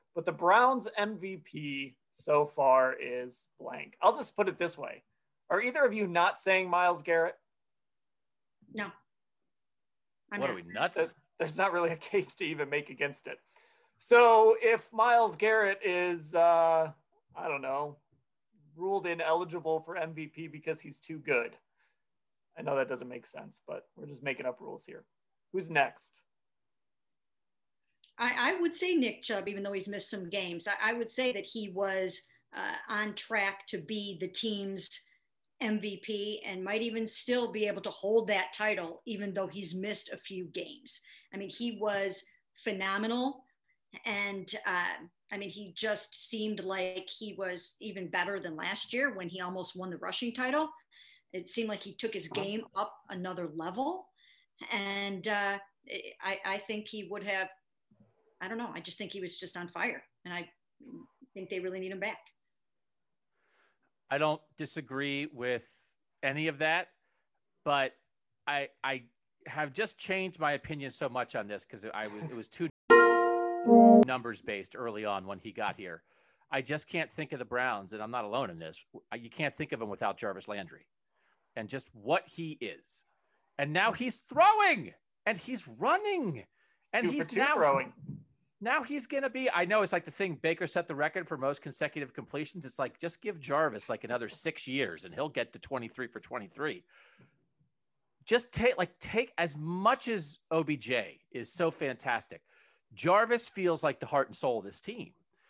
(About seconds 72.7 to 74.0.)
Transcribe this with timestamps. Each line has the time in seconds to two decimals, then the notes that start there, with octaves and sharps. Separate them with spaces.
72.90 F4 A#4
73.67 G#3 A#3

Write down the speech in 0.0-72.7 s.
But the Browns MVP so far is blank. I'll just put it this way. Are either of you not saying Myles Garrett? No. I'm what not. are we nuts? There's not really a case to even make against it. So if Myles Garrett is, uh, I don't know, ruled ineligible for MVP because he's too good, I know that doesn't make sense, but we're just making up rules here. Who's next? I, I would say Nick Chubb, even though he's missed some games. I, I would say that he was uh, on track to be the team's MVP and might even still be able to hold that title, even though he's missed a few games. I mean, he was phenomenal. And uh, I mean, he just seemed like he was even better than last year when he almost won the rushing title. It seemed like he took his game up another level. And uh, I, I think he would have, I don't know, I just think he was just on fire. And I think they really need him back. I don't disagree with any of that, but I, I have just changed my opinion so much on this because I was it was two